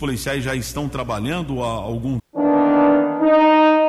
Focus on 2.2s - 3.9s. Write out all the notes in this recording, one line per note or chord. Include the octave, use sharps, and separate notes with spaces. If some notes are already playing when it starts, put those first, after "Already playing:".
D#3 E3 A#3 B3 D4
D#4